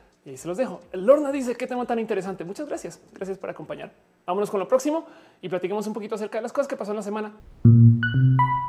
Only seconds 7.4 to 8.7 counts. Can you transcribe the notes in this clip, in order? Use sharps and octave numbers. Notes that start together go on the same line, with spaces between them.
A#2
F#6
C3
B5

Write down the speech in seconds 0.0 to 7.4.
y se los dejo. Lorna dice qué tema tan interesante. Muchas gracias. Gracias por acompañar. Vámonos con lo próximo y platiquemos un poquito acerca de las cosas que pasó en la semana.